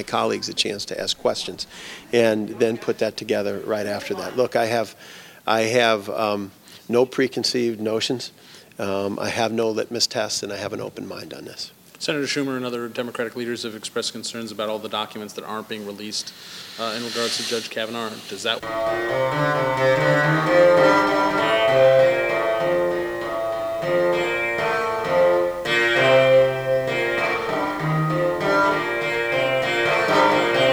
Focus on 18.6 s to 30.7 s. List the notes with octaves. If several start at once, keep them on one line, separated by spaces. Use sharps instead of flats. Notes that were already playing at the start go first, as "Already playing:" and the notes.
A2
A#2
C3
D3
C3
C3
D#3
D3
D#2 D#3
F2 F3
G2 G3
G2 G3
G3
A2 A3
C3 C4
A#2 A#3
A2 A3
F2 F3
A#2
A2
A2
F2 F3
A#2 A#3
A2 A3
F2 F3
A#2 A#3
C3 C4
A#2 A#3
A2 A3
G2 G3
D#2 D#3
F2 F3
G2 G3
A3
A#2 A#3
A#2 A#3
C3 C4
A#2 A#3
A2 A3
G2 G3
A#2 A#3
C3 C4